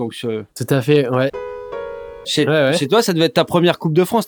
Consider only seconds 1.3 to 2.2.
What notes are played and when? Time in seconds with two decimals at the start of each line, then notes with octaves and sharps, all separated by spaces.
1.33 G#4 B4
1.72 A#4 C#5